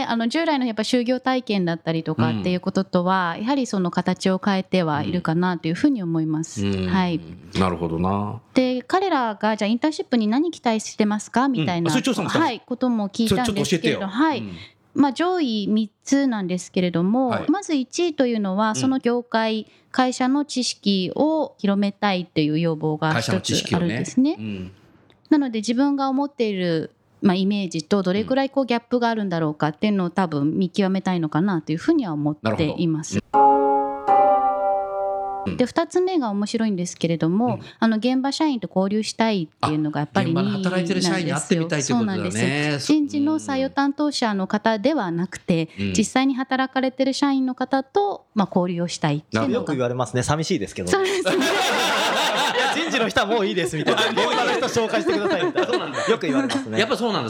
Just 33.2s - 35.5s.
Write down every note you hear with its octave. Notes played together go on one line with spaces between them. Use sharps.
G#3 C#4 C#5
G3 C4 D5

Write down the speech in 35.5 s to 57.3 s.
うん。で2つ目が面白いんですけれども、うん。あの現場社員と交流したいっていうのがやっぱり現場で2位働いてる社員に会ってみたいということだよね。そうなんです。人事の採用担当者の方ではなくて、うん。実際に働かれてる社員の方と、まあ、交流をしたいっていうよのが。く言われますね。寂しいですけどそうですね人事の人はもういいですみたいな 現場の人紹介してくださいみたいなよく言われますねやっぱそうなんだ。